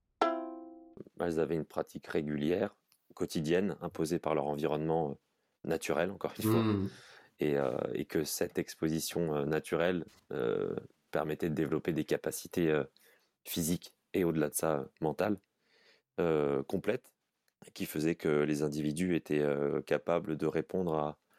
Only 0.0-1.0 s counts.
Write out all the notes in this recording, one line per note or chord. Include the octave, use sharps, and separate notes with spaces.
C4 E4 F4